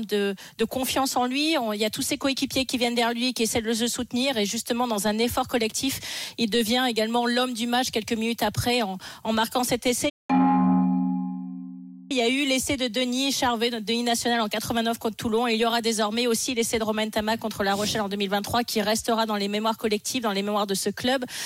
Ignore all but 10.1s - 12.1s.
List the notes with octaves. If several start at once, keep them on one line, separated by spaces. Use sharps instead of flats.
F#3 C4 G#5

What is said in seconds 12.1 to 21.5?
Il y a eu l'essai de Denis Charvet, notre Denis national en 89 contre Toulon. Et il y aura désormais aussi l'essai de Romain Tamac contre La Rochelle en 2023 qui restera dans les mémoires collectives, dans les mémoires de ce club,